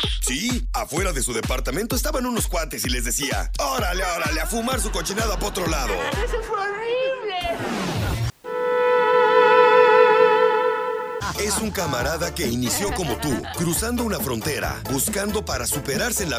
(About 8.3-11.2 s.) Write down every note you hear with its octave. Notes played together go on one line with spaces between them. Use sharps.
A4 B4